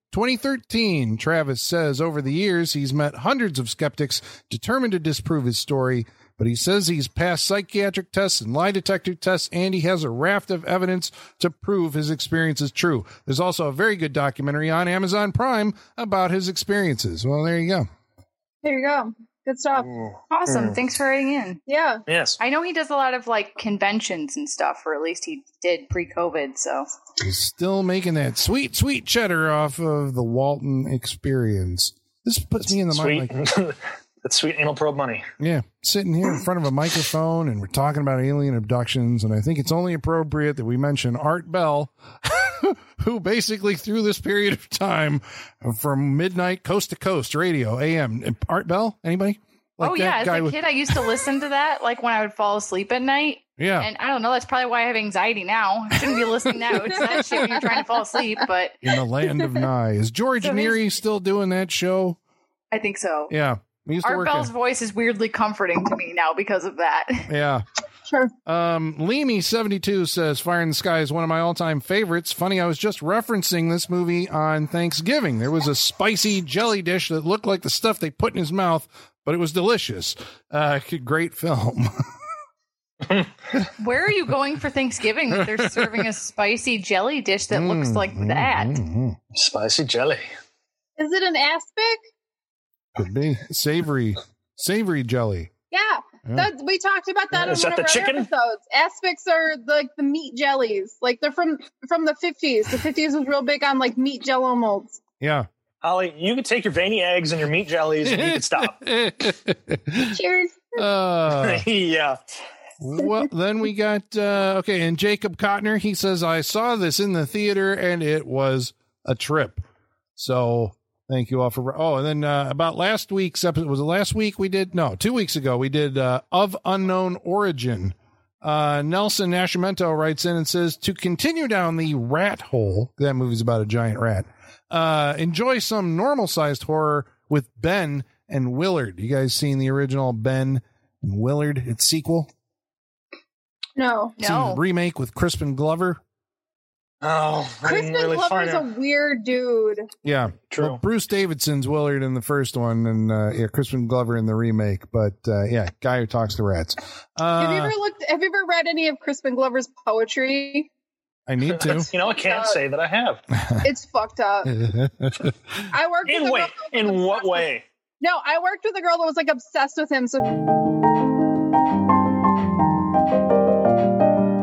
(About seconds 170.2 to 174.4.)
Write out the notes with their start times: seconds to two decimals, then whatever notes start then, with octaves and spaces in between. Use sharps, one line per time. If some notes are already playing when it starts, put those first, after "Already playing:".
Already playing: C3 A3 D#5 G5
170.30 D#3
170.47 A3 D#5 G5
170.65 D#3
170.83 A3 G5 A#5
171.00 C4
171.19 D#4
171.35 D#4
171.53 C4 G5 A#5
171.71 G2
171.88 C4 A5 C6
172.06 C4
172.24 G3 A5 C6
172.41 F2
172.59 D#3 G5 A#5
172.77 D#3
172.94 C4 D#5 G5
173.11 G3 C5 D#5
173.29 G3 A#4 D5
173.47 G3 C5 D#5
173.65 A#2 D5 F5
173.83 G3
174.00 D4 D#5 G5
174.17 G3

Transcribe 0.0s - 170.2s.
2013. Travis says over the years, he's met hundreds of skeptics determined to disprove his story, but he says he's passed psychiatric tests and lie detector tests, and he has a raft of evidence to prove his experience is true. There's also a very good documentary on Amazon Prime about his experiences. Well, there you go. There you go. Good stuff. Oh, awesome. Hmm. Thanks for writing in. Yeah. Yes. I know he does a lot of like conventions and stuff, or at least he did pre COVID. So He's still making that sweet, sweet cheddar off of the Walton experience. This puts me in the Sweet. mind like, That's sweet anal probe money. yeah, sitting here in front of a microphone and we're talking about alien abductions. And I think it's only appropriate that we mention Art Bell, who basically through this period of time from midnight coast to coast radio AM. Art Bell, anybody? Like oh yeah, as a with- kid, I used to listen to that like when I would fall asleep at night. yeah. And I don't know, that's probably why I have anxiety now. I shouldn't be listening now. It's that shit when you're trying to fall asleep, but in the land of Nye. Is George So Noory still doing that show? I think so. Yeah. We used to Art Bell's at- voice is weirdly comforting to me now because of that. Yeah. Sure. Um, Leamy72 says Fire in the Sky is one of my all time favorites. Funny, I was just referencing this movie on Thanksgiving. There was a spicy jelly dish that looked like the stuff they put in his mouth, but it was delicious. Uh, great film. Where are you going for Thanksgiving that they're serving a spicy jelly dish that looks like that? Mm, Spicy jelly. Is it an aspic? Could be savory, savory jelly. Yeah. Yeah. That, we talked about that Is in that one of the our chicken? episodes. Aspics are like the meat jellies. Like they're from from the fifties. The fifties was real big on like meat jello molds. Yeah. Holly, you could take your veiny eggs and your meat jellies and you could stop. Cheers. uh, yeah. well, then we got uh, okay, and Jacob Cotner. He says I saw this in the theater and it was a trip. So thank you all for. Oh, and then uh, about last week's episode was the last week we did? No, two weeks ago we did uh, of unknown origin. Uh, Nelson Nascimento writes in and says to continue down the rat hole. That movie's about a giant rat. Uh, enjoy some normal sized horror with Ben and Willard. You guys seen the original Ben and Willard? Its sequel. No. No. remake with Crispin Glover. Oh, I Crispin didn't really Glover's a weird dude. Yeah, True. Well, Bruce Davison's Willard in the first one, and uh, yeah, Crispin Glover in the remake. But uh, yeah, guy who talks to rats. have you Uh, ever looked have you ever read any of Crispin Glover's poetry? I need to. you know, I can't say that I have. It's fucked up. I worked In a way, girl that was in what obsessed with- way? No, I worked with a girl that was like obsessed with him, so